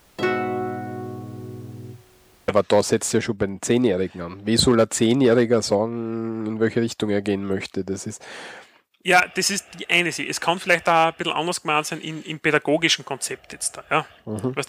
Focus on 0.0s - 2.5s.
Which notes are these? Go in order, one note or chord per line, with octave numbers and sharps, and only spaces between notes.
G#2 B2 F#4 E5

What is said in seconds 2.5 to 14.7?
aber da setzt ja schon bei den Zehnjährigen an. Wie soll ein Zehnjähriger sagen, in welche Richtung er gehen möchte? Das ist, Ja, das ist die eine Sache. Es kann vielleicht auch ein bisschen anders gemeint sein in, im pädagogischen Konzept jetzt da, ja. Weißt